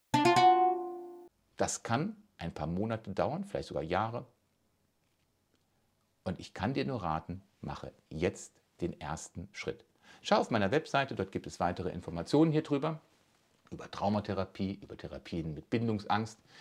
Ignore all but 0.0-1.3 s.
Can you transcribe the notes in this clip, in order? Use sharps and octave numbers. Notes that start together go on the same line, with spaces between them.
D4
F4
F#4